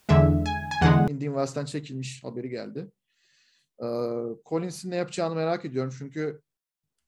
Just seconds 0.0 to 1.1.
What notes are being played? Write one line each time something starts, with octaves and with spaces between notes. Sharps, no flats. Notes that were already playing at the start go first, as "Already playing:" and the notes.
E2 D3 G#3 E5
G#5
G#5
E2 D3 G#3 F#5